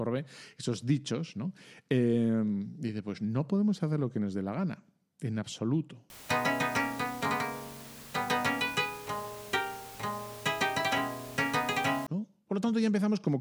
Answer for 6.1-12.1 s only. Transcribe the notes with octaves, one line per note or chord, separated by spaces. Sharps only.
B2 G#3 B3 D#4
C#4 E4
B3 D#4
A#3 C#4
B3
C#3 G#3 A#3
B3
A#3
A#2 G3 B3
B3 D#4
A#3 C#4
B4
G#4 B4
A#2 G#3
G4 A#4
A#2 G#3
E4 G#4
D#4 G4
E4
G4
B2 G#3 C#4 E4
A#3 C#4
B3 D#4
G#4
G4
C#3 G#3 C#4 E4